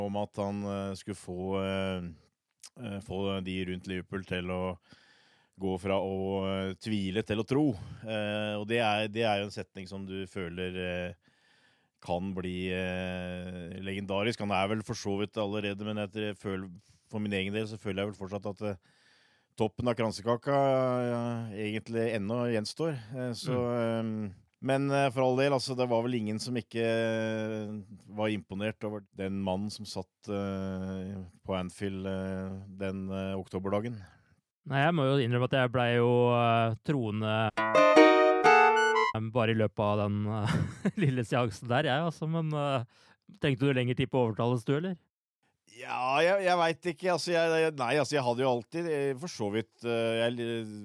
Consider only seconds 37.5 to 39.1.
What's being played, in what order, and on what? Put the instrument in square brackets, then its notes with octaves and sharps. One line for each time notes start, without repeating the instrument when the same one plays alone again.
[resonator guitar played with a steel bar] A2
[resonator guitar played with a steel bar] D4 C5 [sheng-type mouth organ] D#5
[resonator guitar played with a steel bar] D#4 F#4 A#4
[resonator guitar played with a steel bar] A#3 A4 [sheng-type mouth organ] G#4 F#5
[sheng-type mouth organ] F#6
B5 C6